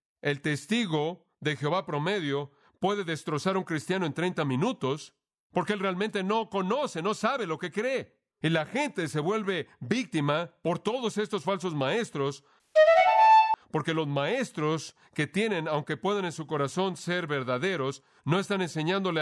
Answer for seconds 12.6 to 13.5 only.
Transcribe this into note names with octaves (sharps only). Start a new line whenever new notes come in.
D#5
E5
F#5
A5
A5